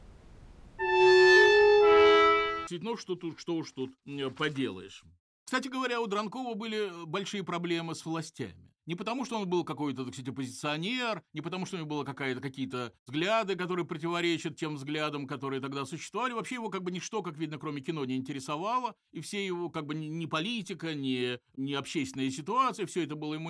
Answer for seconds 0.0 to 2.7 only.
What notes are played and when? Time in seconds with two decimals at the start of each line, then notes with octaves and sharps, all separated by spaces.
0.81 F#4 A5
1.36 G#4
1.83 E4